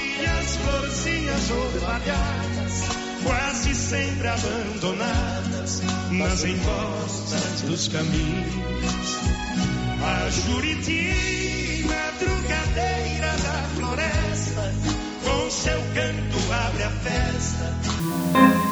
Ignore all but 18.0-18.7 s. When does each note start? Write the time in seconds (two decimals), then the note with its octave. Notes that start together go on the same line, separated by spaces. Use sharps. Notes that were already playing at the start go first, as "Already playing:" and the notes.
Already playing: E3
18.11 F2
18.35 G#3 C4 C5